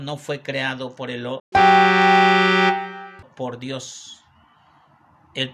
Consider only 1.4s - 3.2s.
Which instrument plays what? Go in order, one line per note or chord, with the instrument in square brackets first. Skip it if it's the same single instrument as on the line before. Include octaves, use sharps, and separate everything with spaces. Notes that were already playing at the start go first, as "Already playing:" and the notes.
[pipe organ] F#3 G4 [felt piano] G5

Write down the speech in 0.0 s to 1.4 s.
no fue creado por, el,